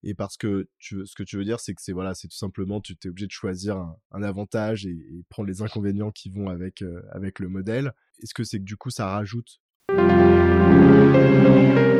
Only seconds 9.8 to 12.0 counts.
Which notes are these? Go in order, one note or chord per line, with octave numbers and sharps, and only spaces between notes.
F2 C3 G3 G4
F4
F4
G4
C#3 F3 G#3 C#4 G4
F4
G4
G#4
C3 G3 C#4 C5
C5
A#4